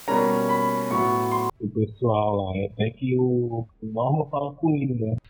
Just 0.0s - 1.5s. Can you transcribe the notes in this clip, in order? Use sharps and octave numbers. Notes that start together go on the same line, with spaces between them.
B2 G3 A#3 C#4 A#5
B5
A2 F#3 B3 C#6
C6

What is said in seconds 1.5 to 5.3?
o pessoal lá. Até que o, o Norman fala com ele, né?